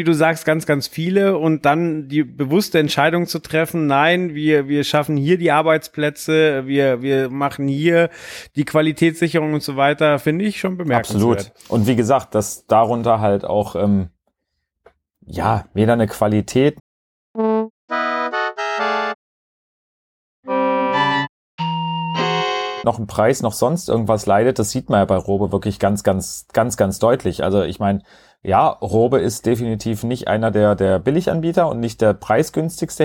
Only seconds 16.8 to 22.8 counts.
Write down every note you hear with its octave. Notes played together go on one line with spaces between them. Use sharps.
A3
B3 E4 B4 D#5
F#4 A4 D#5 F#5
G#4 E5 A#5 F6 G6
A3 G#4 D5 F5 F#5 A5
G3 C4 C5
C#3 A5 B5
E3 A#5
F#4 G#4 C5